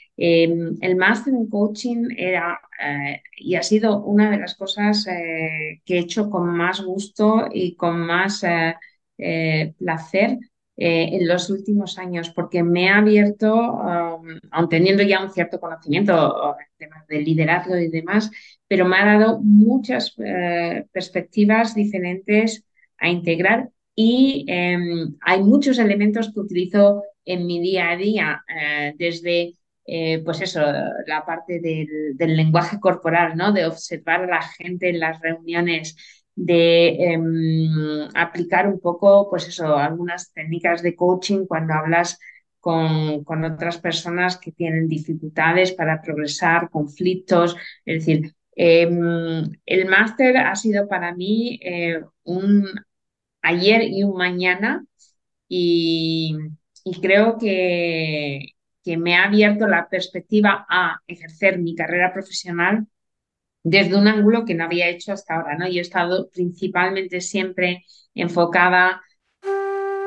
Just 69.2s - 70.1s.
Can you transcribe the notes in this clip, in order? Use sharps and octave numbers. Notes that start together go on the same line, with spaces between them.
G4